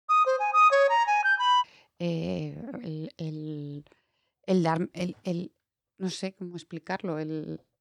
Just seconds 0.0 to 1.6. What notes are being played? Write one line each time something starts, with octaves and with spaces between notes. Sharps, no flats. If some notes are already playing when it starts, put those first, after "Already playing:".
D#6
C5
G#5
D#6
C#5
A#5
G#5
G6
B5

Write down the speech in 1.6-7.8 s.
eh, el, el- el dar, el, el- no sé cómo explicarlo, el,